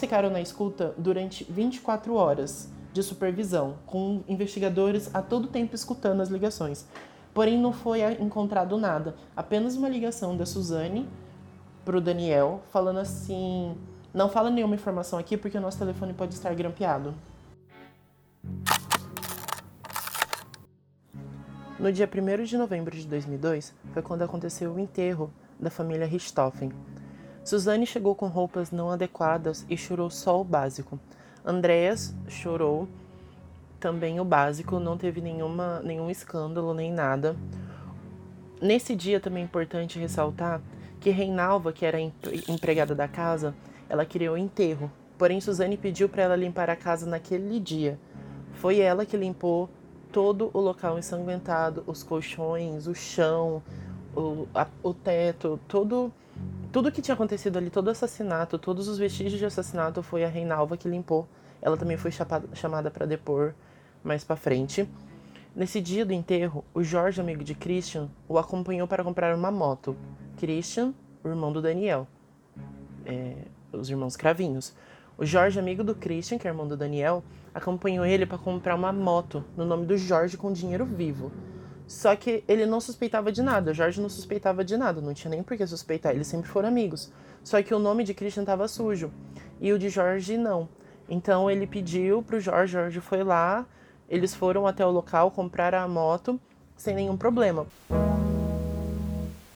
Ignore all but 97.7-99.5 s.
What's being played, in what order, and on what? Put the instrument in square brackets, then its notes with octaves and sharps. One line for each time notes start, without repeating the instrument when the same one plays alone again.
[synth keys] D#2 E3 G#3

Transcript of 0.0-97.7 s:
ficaram na escuta durante 24 horas de supervisão, com investigadores a todo tempo escutando as ligações. Porém, não foi encontrado nada, apenas uma ligação da Suzane para o Daniel, falando assim: não fala nenhuma informação aqui porque o nosso telefone pode estar grampeado. No dia 1 de novembro de 2002 foi quando aconteceu o enterro da família Richthofen. Suzane chegou com roupas não adequadas e chorou só o básico. Andreas chorou também o básico, não teve nenhuma, nenhum escândalo nem nada. Nesse dia também é importante ressaltar que Reinalva, que era empregada da casa, ela queria o enterro. Porém, Suzane pediu para ela limpar a casa naquele dia. Foi ela que limpou todo o local ensanguentado, os colchões, o chão, o, a, o teto, todo tudo que tinha acontecido ali, todo assassinato, todos os vestígios de assassinato foi a Reinalva que limpou. Ela também foi chamada para depor mais para frente. Nesse dia do enterro, o Jorge, amigo de Christian, o acompanhou para comprar uma moto. Christian, o irmão do Daniel, é, os irmãos cravinhos. O Jorge, amigo do Christian, que é irmão do Daniel, acompanhou ele para comprar uma moto no nome do Jorge com dinheiro vivo. Só que ele não suspeitava de nada, Jorge não suspeitava de nada, não tinha nem por que suspeitar, eles sempre foram amigos. Só que o nome de Christian estava sujo e o de Jorge não. Então ele pediu pro Jorge, Jorge foi lá, eles foram até o local, compraram a moto sem nenhum problema.